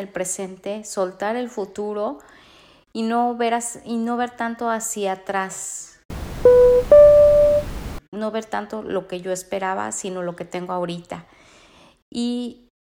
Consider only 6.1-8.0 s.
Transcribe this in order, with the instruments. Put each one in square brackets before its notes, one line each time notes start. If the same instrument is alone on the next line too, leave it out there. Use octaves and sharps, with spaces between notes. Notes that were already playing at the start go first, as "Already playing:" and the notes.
[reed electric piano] B4
D5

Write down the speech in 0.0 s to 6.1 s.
el presente, soltar el futuro y no ver, y no ver tanto hacia atrás,